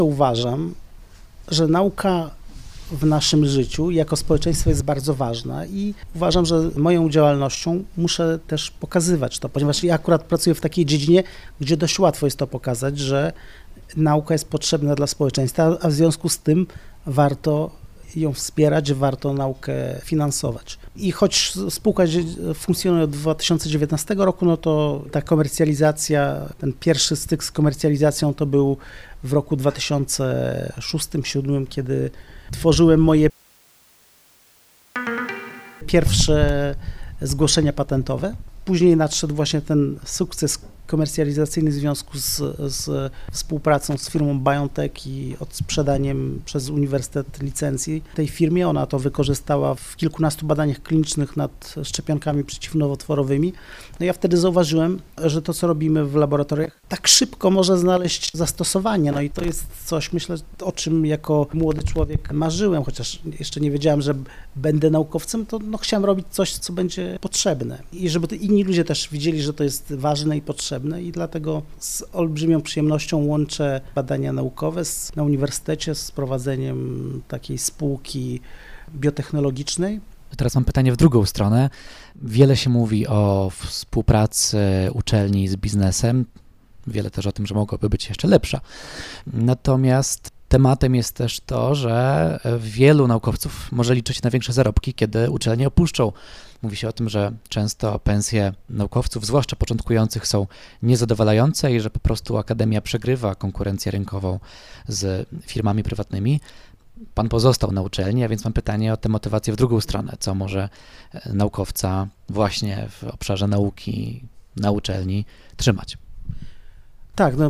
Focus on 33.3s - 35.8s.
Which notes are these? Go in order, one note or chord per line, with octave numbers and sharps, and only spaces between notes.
B3
A#3
B3
G4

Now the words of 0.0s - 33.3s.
uważam, że nauka w naszym życiu jako społeczeństwo jest bardzo ważna i uważam, że moją działalnością muszę też pokazywać to, ponieważ ja akurat pracuję w takiej dziedzinie, gdzie dość łatwo jest to pokazać, że nauka jest potrzebna dla społeczeństwa, a w związku z tym warto ją wspierać, warto naukę finansować. I choć spółka funkcjonuje od 2019 roku, no to ta komercjalizacja, ten pierwszy styk z komercjalizacją to był w roku 2006-2007, kiedy tworzyłem moje